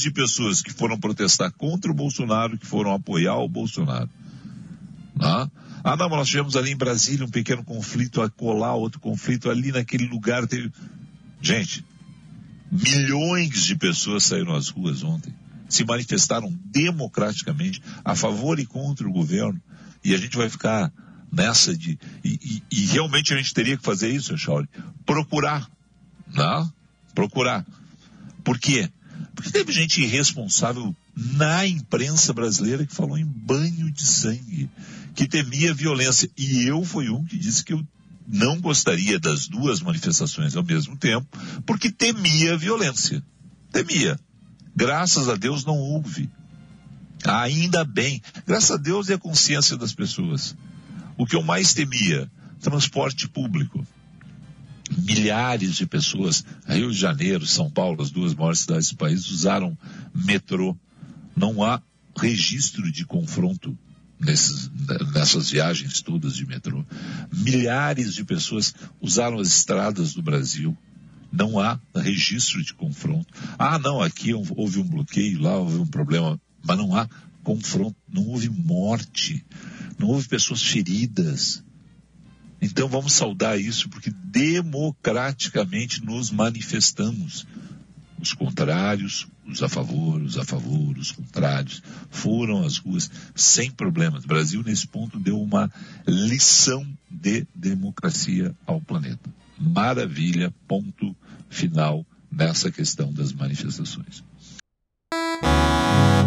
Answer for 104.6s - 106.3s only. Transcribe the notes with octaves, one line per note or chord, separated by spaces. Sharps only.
E4
D2 E3 B3 C#4
G2 C#3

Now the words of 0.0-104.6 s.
de pessoas que foram protestar contra o Bolsonaro, que foram apoiar o Bolsonaro. Né? Ah, não, nós tivemos ali em Brasília um pequeno conflito a colar, outro conflito ali naquele lugar. Teve... Gente, Milhões de pessoas saíram às ruas ontem. Se manifestaram democraticamente a favor e contra o governo. E a gente vai ficar nessa de. E, e, e realmente a gente teria que fazer isso, Chauri. Procurar. Não? Né? Procurar. Por quê? Porque teve gente irresponsável na imprensa brasileira que falou em banho de sangue, que temia violência. E eu fui um que disse que eu não gostaria das duas manifestações ao mesmo tempo, porque temia violência. Temia. Graças a Deus não houve. Ainda bem. Graças a Deus é a consciência das pessoas. O que eu mais temia, transporte público. Milhares de pessoas, Rio de Janeiro, São Paulo, as duas maiores cidades do país, usaram metrô. Não há registro de confronto nesses, nessas viagens todas de metrô. Milhares de pessoas usaram as estradas do Brasil. Não há registro de confronto. Ah, não, aqui houve um bloqueio, lá houve um problema, mas não há confronto, não houve morte, não houve pessoas feridas. Então vamos saudar isso porque democraticamente nos manifestamos. Os contrários, os a favor, os a favor, os contrários, foram às ruas sem problemas. O Brasil, nesse ponto, deu uma lição de democracia ao planeta. Maravilha, ponto final nessa questão das manifestações.